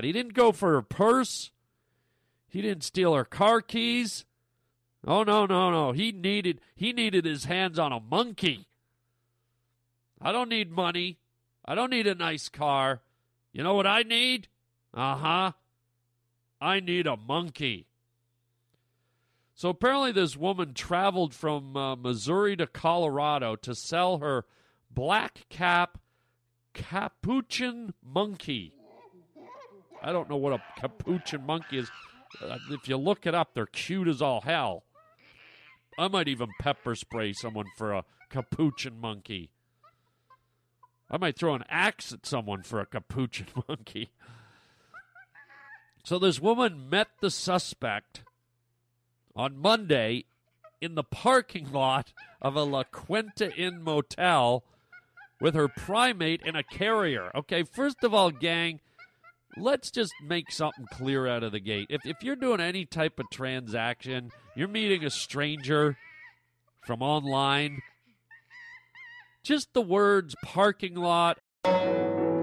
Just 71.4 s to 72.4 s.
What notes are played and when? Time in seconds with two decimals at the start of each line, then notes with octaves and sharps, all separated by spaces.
71.65 G#2 F#3
71.81 E3 B3 F#4 A4
71.99 G#2
72.17 E3 B3 F#4 A4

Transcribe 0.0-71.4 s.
He didn't go for her purse. He didn't steal her car keys. Oh no, no, no. He needed he needed his hands on a monkey. I don't need money. I don't need a nice car. You know what I need? Uh huh. I need a monkey. So apparently, this woman traveled from uh, Missouri to Colorado to sell her black cap capuchin monkey. I don't know what a capuchin monkey is. Uh, if you look it up, they're cute as all hell. I might even pepper spray someone for a capuchin monkey. I might throw an axe at someone for a capuchin monkey. So this woman met the suspect on Monday in the parking lot of a La Quinta Inn motel with her primate in a carrier. Okay, first of all, gang, let's just make something clear out of the gate. If, if you're doing any type of transaction, you're meeting a stranger from online, just the words parking lot